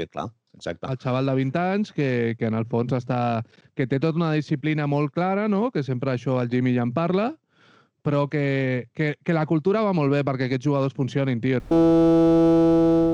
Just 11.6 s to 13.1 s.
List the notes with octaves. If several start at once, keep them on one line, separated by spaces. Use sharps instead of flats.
E3